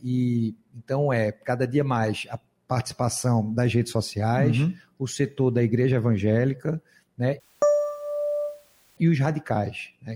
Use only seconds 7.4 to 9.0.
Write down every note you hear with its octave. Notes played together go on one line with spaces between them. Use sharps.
D5